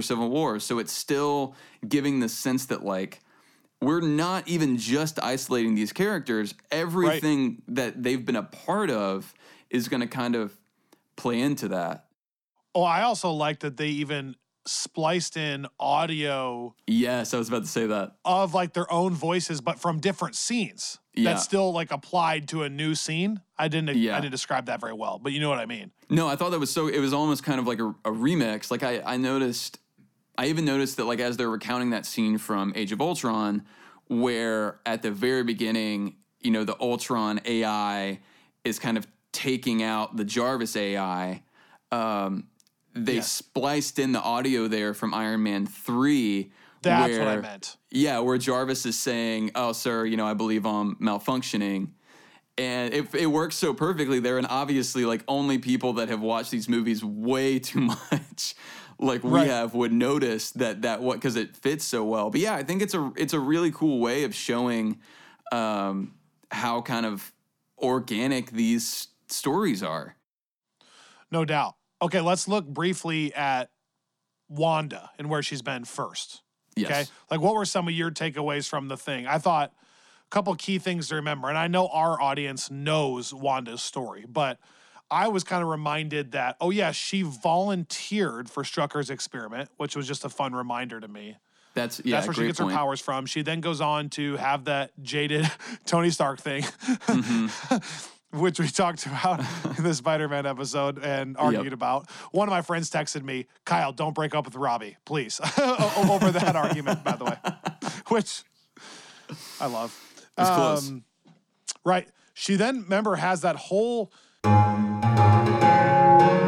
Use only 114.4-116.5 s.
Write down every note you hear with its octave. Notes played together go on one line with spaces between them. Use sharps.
G#2
A#2
G#2
A#2
C#3
C#3 F3
D#3 F#3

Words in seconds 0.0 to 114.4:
Civil War. So it's still giving the sense that like we're not even just isolating these characters. Everything that they've been a part of is going to kind of play into that. Oh, I also like that they even spliced in audio Yes, I was about to say that. of like their own voices, but from different scenes. Yeah. That's still like applied to a new scene. I didn't Yeah. I didn't describe that very well, but you know what I mean. No, I thought that was so. It was almost kind of like a, a remix. Like I, I noticed. I even noticed that like as they're recounting that scene from Age of Ultron, where at the very beginning, you know, the Ultron AI is kind of taking out the Jarvis AI. Um, they Yes. spliced in the audio there from Iron Man three. That's what I meant. Yeah, where Jarvis is saying, "Oh, sir, you know, I believe I'm malfunctioning." And it, it works so perfectly there, and obviously, like only people that have watched these movies way too much, like we Right. have, would notice that that what because it fits so well. But yeah, I think it's a it's a really cool way of showing um, how kind of organic these stories are. No doubt. Okay, let's look briefly at Wanda and where she's been first. Yes. Okay. Like, what were some of your takeaways from the thing? I thought a couple key things to remember, and I know our audience knows Wanda's story, but I was kind of reminded that, oh, yeah, she volunteered for Strucker's experiment, which was just a fun reminder to me. That's yeah, That's where she gets point. her powers from. She then goes on to have that jaded Tony Stark thing. Mm-hmm. which we talked about in the Spider-Man episode and argued Yep. about. One of my friends texted me, "Kyle, don't break up with Robbie, please." Over that argument, by the way, which I love. It's close. Um, Right. She then, remember, has that whole